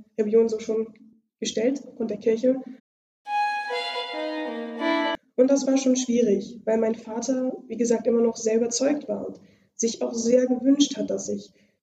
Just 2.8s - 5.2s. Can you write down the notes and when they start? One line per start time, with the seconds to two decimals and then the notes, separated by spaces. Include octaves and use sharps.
3.27 G#5
3.69 B4 F5
4.14 D#4
4.48 A#3
4.78 D4 E4